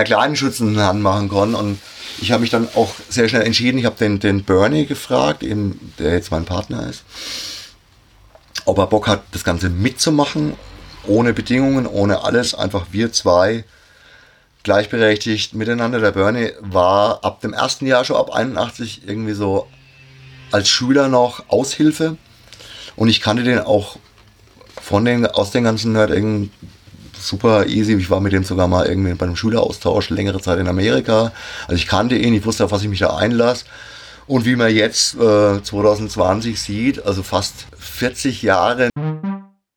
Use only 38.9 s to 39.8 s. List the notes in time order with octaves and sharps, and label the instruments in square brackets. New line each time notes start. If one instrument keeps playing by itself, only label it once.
[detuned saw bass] D3
D#3
G3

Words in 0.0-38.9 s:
kleinen schützenden Hand machen konnten. Und ich habe mich dann auch sehr schnell entschieden. Ich habe den, den Bernie gefragt, eben, der jetzt mein Partner ist, ob er Bock hat, das Ganze mitzumachen, ohne Bedingungen, ohne alles, einfach wir zwei gleichberechtigt miteinander. Der Bernie war ab dem ersten Jahr schon ab 81 irgendwie so als Schüler noch Aushilfe und ich kannte den auch von den aus den ganzen Nerd super easy. Ich war mit dem sogar mal irgendwie bei einem Schüleraustausch längere Zeit in Amerika. Also ich kannte ihn, ich wusste, auf was ich mich da einlasse. Und wie man jetzt äh, 2020 sieht, also fast 40 Jahre